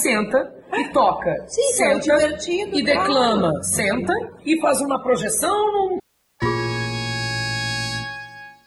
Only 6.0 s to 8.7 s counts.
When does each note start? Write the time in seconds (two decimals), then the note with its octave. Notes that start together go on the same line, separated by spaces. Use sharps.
6.42 A1 A#2 A#3 F4 G#4 C#5 G#5